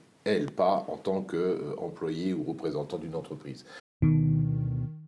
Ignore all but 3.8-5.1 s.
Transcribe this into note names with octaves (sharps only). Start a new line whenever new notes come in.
D2 B2 D#3 B3